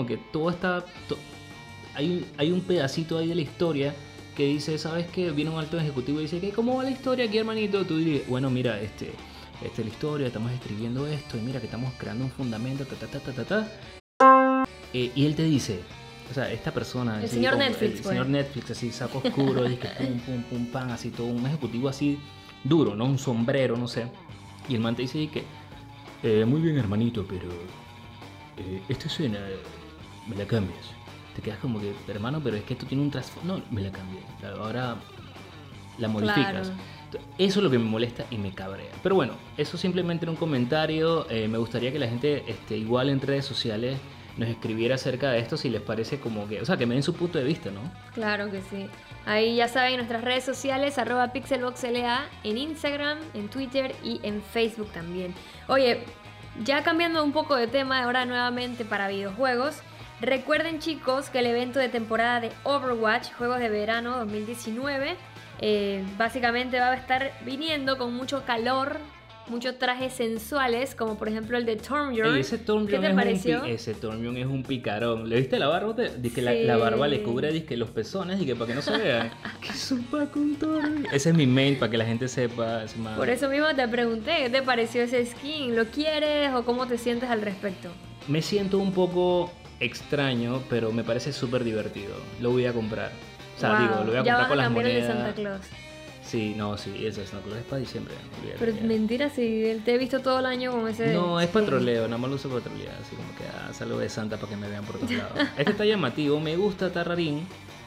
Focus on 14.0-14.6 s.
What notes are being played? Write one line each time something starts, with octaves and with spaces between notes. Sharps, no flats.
C4 C5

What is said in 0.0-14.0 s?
que todo está, to- hay, un- hay un pedacito ahí de la historia que dice, ¿sabes qué? Viene un alto ejecutivo y dice, ¿qué? ¿Cómo va la historia aquí, hermanito? Tú dices, bueno, mira, este, esta es la historia, estamos escribiendo esto y mira que estamos creando un fundamento, ta, ta, ta, ta, ta, ta.